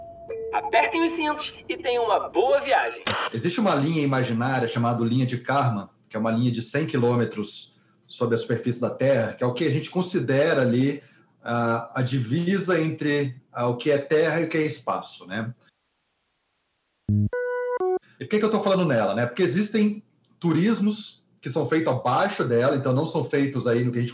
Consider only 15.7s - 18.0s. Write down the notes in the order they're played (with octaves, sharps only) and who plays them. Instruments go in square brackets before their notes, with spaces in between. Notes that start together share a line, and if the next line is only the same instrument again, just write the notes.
[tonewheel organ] G#2
B4
F#4